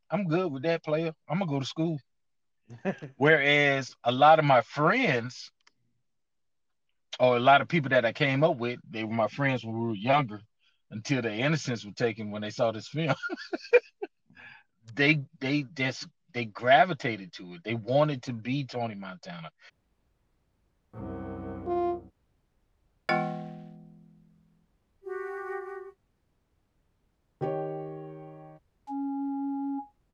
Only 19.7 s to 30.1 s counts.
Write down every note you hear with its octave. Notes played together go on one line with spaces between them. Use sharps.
C2 F#2
F4
E3 G#3 B3 F4 F#5 G5
F#4 G4
D#3 G4 C#5
C#4